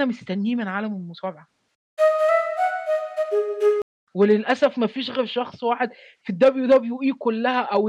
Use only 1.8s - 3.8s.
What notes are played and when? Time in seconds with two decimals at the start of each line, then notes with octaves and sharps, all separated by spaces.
1.99 D#5
2.19 D#5
2.29 E5
2.58 F#5
2.87 D#5
3.17 D#5
3.31 G#4
3.61 G#4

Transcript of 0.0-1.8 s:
أنا مستنيه من عالم المصارعة.